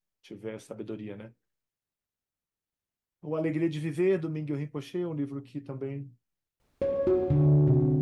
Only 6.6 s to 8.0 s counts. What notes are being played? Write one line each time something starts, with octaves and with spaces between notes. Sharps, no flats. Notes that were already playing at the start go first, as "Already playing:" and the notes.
C#5
F#4
D3
C3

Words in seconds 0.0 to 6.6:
tiver sabedoria, né? O Alegria de Viver, do Miguel Rinpoche, é um livro que também...